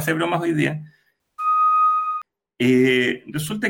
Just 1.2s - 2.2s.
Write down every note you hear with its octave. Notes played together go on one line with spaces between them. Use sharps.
D#6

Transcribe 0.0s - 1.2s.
hacer bromas hoy día,